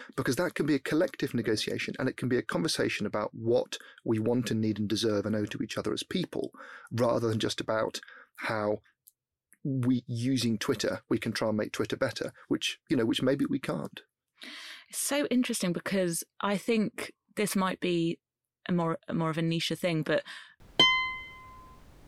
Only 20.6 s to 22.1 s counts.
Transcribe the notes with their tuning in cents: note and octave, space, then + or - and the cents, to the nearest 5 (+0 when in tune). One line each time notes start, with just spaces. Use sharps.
C6 -25